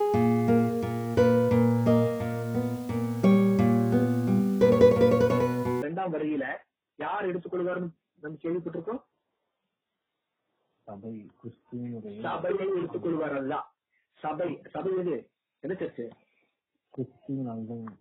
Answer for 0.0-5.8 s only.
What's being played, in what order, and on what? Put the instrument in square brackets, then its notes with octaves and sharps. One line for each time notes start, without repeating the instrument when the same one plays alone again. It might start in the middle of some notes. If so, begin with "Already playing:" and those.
Already playing: [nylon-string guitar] G#4
A#2
A#3
A#2
A#2 B4
A#2
A#3 D#5
A#2
B3
A#2
G3 C#5
A#2
B3
G3
A#2 B4
C#5
B4
C#5
A#2 B4
C#5
B4
B2 C#5
B4
B2